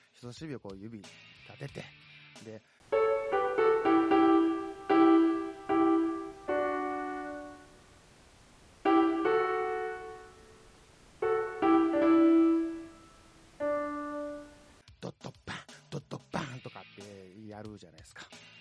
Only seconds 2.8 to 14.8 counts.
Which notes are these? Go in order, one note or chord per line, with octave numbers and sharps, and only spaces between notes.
A4 C#5
G4 B4
F#4 A4
E4 G4
E4 G4
E4 G4
E4 G4
D4 F#4
E4 G4
F#4 A4
F#4 A4
E4 G4
D4
E4
D4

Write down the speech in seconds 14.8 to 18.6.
ドッドッバン、ドッドッバンとかってやるじゃないですか。